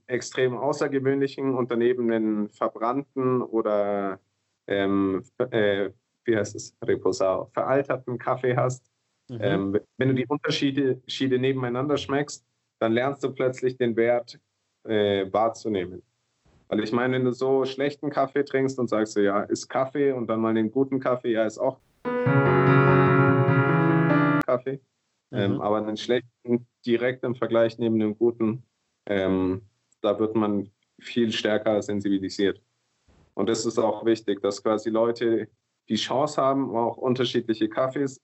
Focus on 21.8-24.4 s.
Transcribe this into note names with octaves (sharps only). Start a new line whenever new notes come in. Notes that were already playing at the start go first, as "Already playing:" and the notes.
B3
C#3
F#2
C#3
F#2
C#3
C#3
C#3
E3
E3
D4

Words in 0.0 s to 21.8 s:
extrem außergewöhnlichen und daneben einen verbrannten oder ähm, äh, wie heißt es, Reposado, veralterten Kaffee hast, mhm. ähm, wenn du die Unterschiede nebeneinander schmeckst, dann lernst du plötzlich den Wert äh, wahrzunehmen. Weil ich meine, wenn du so schlechten Kaffee trinkst und sagst, ja, ist Kaffee und dann mal den guten Kaffee, ja, ist auch